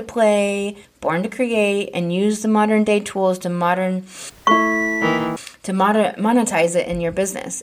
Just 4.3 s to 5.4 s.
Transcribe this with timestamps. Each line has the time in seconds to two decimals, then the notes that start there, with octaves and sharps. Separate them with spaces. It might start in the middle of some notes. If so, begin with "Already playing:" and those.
4.47 A3 E4 C#6 B6
5.01 D#3 E3 A#3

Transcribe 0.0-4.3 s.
play, born to create, and use the modern day tools to modern